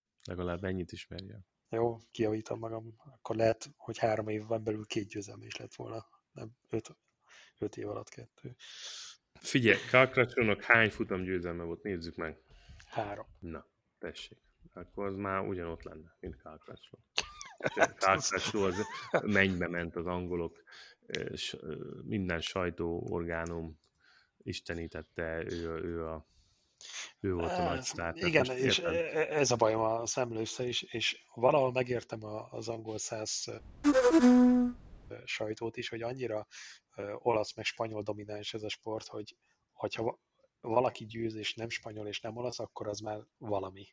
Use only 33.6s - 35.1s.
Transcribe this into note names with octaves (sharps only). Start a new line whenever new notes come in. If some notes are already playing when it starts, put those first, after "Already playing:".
D4
C5
B4
E4
B3